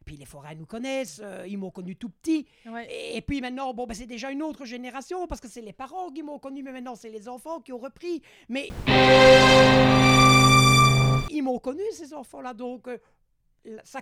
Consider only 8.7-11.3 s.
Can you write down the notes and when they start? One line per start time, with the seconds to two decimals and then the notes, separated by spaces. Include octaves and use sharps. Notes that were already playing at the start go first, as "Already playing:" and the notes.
8.88 C3 G#3 G4 C5
9.84 D6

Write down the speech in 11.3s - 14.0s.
ils m'ont connu, ces enfants-là, donc euh, ça